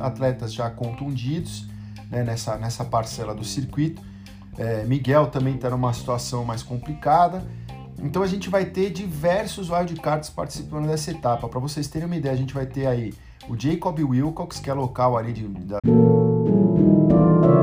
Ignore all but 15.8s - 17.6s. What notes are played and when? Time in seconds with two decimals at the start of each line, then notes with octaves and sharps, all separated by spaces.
15.84 A#2 E3 A#3 C#4 F#4 A4
16.46 F3 G3 C#4 E4 G#4
16.76 D#3 G3 D#4 E4
17.10 E3 F3 B3 F4 A4 D5
17.43 C#3 E4 A#4 C#5 D5 E5